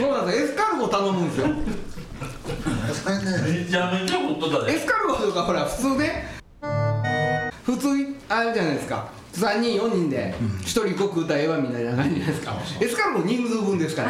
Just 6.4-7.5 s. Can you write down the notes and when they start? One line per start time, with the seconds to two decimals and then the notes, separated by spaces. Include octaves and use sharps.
6.63 A2 D3 D4
7.04 D#3 B3 D#5 F#5